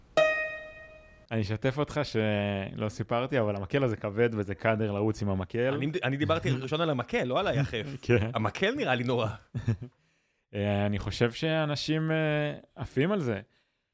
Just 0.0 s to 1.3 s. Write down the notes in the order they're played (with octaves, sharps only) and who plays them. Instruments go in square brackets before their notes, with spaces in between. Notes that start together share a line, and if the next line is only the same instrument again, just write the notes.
[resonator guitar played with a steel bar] D#5